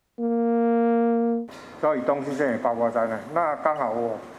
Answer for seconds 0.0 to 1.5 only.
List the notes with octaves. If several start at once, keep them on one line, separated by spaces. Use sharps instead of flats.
A#3